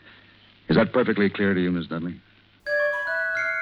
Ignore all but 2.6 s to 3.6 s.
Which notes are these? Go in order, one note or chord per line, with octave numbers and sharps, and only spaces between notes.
D5 G#6
C#6
B5
E5 F#6
F6 C7 C#7